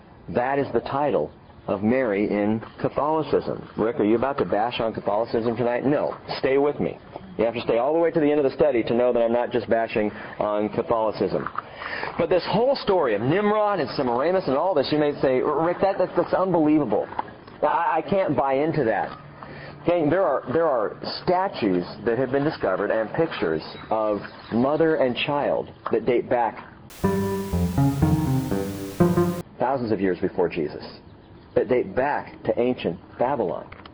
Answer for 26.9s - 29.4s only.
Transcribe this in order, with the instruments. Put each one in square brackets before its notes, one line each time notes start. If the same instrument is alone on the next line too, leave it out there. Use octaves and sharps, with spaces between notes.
[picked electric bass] G2 G3
F2
C#3
F2 D#3
C3
G2
G2 F3
F3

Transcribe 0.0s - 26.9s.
That is the title of Mary in Catholicism. Rick, are you about to bash on Catholicism tonight? No. Stay with me. You have to stay all the way to the end of the study to know that I'm not just bashing on Catholicism. But this whole story of Nimrod and Semiramis and all this, you may say, Rick, that, that's, that's unbelievable. I, I can't buy into that. Okay, there are there are statues that have been discovered and pictures of mother and child that date back